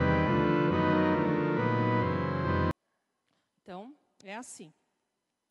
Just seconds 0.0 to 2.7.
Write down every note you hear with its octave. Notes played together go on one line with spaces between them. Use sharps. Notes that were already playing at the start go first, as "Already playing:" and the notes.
Already playing: E2 C3 D#3 G3 B4
D3 F3 A3
F#2 D#3 F#3 B3 D#4 B4
A#4
D3 F3 A3
A#2 F#3 B3 D#4 B4
F#2 C#3 E3 C5
F2 C3 D#3 G3 B3